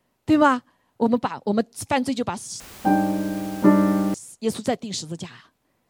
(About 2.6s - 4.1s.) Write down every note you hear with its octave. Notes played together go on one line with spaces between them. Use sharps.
G#2 G3 D4 G5
G#2 G3 D4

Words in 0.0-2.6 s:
对吗？我们把我们犯罪就把